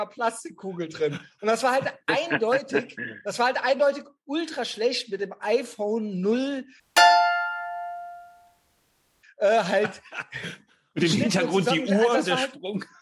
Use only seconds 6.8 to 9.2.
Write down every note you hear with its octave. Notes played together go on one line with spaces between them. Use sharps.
F5 A5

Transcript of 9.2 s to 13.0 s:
äh, halt Mit dem Hintergrund die Uhr, das der halt- Sprung.